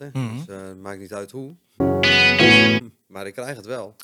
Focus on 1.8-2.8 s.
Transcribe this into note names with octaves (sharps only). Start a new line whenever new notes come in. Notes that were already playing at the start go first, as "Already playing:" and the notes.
Already playing: F#2 C#3 E3 C#4 F#4
B3
A2 E3 B3 C#4 F#4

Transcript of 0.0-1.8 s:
Hè? Mhm. Dus het maakt niet uit hoe,